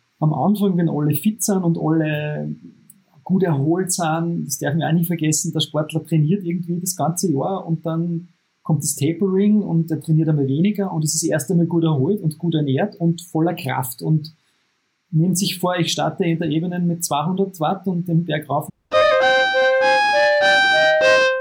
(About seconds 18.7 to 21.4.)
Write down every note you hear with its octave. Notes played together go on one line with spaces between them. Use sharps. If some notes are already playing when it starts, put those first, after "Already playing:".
C5 D#5
D5
C5
G5
C5
G#5
D5
G5
D#5
C5